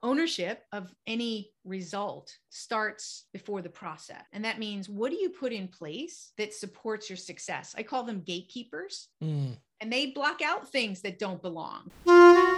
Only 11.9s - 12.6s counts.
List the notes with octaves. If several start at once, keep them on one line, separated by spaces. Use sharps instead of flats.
F4
F#4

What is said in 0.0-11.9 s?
Ownership of any result starts before the process. And that means what do you put in place that supports your success? I call them gatekeepers. Mm, And they block out things that don't belong.